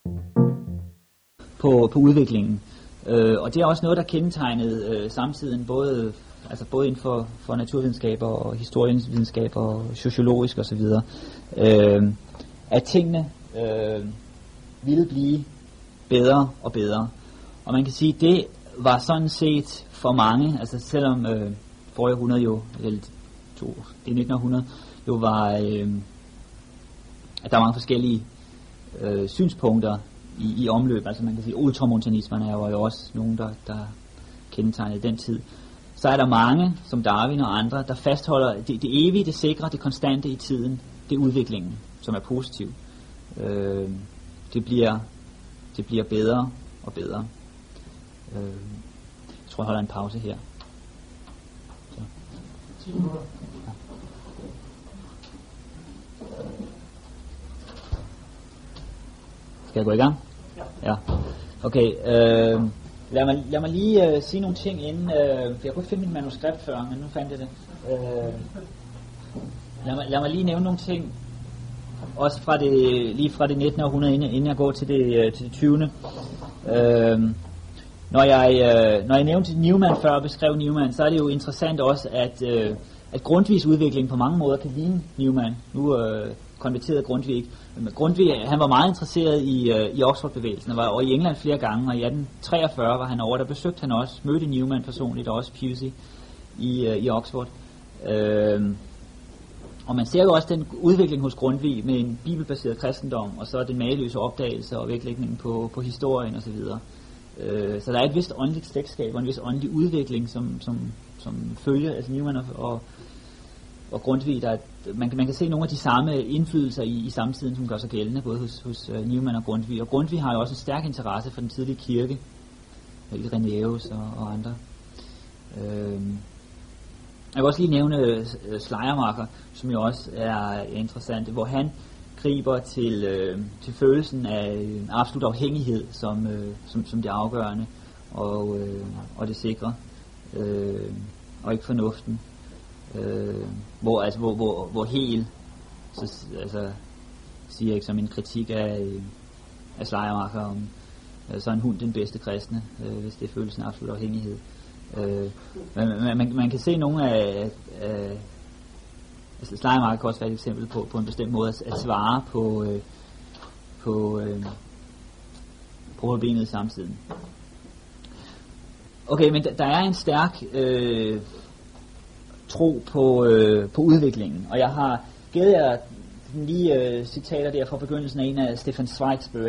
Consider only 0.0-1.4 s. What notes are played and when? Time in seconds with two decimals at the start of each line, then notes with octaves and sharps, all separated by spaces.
0.06 F2
0.36 C3 F3 A#3
0.67 F2